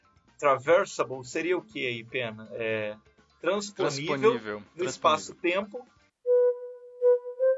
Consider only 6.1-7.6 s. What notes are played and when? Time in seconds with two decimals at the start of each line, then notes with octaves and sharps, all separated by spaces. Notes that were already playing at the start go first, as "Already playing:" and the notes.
6.26 B4
7.02 B4
7.39 C5